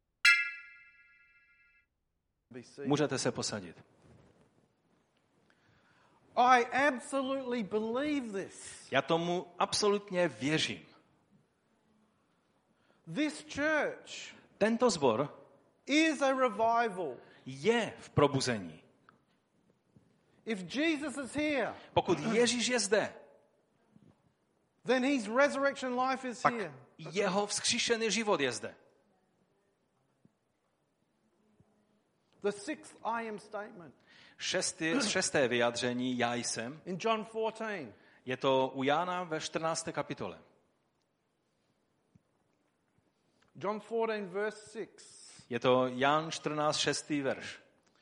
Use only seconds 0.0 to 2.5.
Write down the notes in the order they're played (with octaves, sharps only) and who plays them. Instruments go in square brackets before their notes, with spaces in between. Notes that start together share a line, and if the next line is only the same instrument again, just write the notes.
[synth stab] F6 G#6 B6 C7 D7 E7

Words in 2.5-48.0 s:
be seated. Můžete se posadit. I absolutely believe this. Já tomu absolutně věřím. This church Tento zbor is a revival. je v probuzení. If Jesus is here, Pokud Ježíš je zde, then his resurrection life is pak here. jeho vzkříšený život je zde. The sixth I am statement Šestý, šesté vyjádření já jsem, in John 14. je to u Jána ve 14. kapitole. John 14, verse 6. Je to Jan 14, 6. verš.